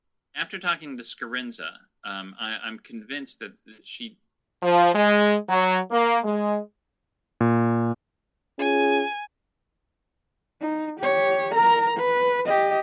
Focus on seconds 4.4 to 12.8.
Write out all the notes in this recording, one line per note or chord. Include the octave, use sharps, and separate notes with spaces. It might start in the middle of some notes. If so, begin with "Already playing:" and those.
F3
G#3
F#3
A#3
G#3
A#2
C#4 F4 G#4 G#5
D#4
G4 C#5
A#4 A#5
B4
G4 D#5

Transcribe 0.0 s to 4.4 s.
after talking to Scarinza, um, I, I'm convinced that she